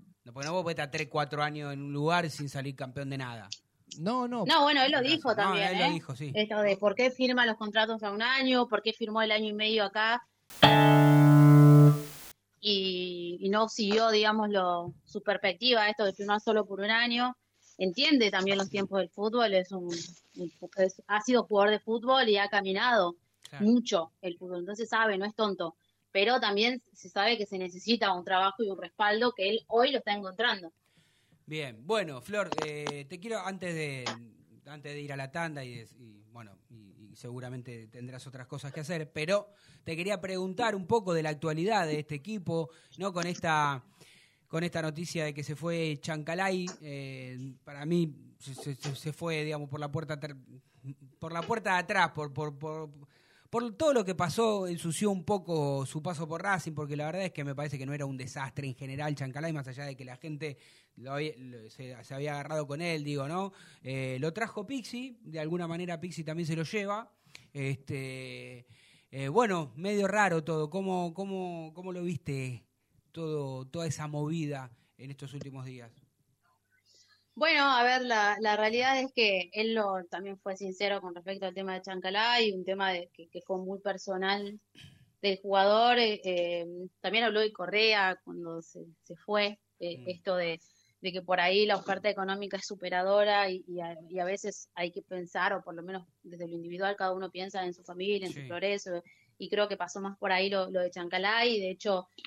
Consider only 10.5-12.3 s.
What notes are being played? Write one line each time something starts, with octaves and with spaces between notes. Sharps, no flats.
D3 D#5 E5 G#5 A5